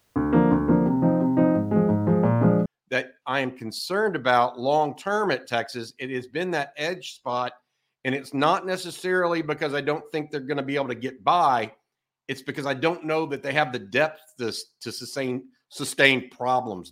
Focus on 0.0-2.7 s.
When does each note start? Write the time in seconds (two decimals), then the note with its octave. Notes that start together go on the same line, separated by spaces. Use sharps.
0.16 D2
0.33 D3 F3 A#3
0.51 D2
0.68 D3 F3 A#3
0.86 C3
1.02 F3 C4 D#4
1.20 C3
1.37 F3 C4 D#4
1.55 G#2
1.71 F3 G#3
1.89 G#2
2.07 F3 G#3
2.23 A#2
2.41 F3 G#3 D4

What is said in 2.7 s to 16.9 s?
that I am concerned about long term at Texas, it has been that edge spot. And it's not necessarily because I don't think they're going to be able to get by it's because I don't know that they have the depth to, to sustain sustain problems